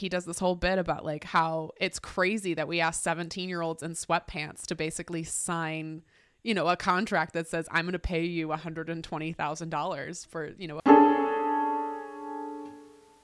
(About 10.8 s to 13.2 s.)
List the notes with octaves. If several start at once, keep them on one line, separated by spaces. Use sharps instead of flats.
C#4 D4 G#4 A4